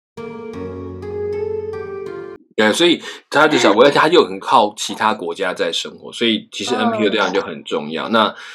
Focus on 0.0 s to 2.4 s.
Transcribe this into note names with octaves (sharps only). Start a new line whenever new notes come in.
A#3
F#2
G#4
A4
G4
F4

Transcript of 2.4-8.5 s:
对，所以他的小国家，他又很靠其他国家在生活，所以其实 NPO 这样就很重要。那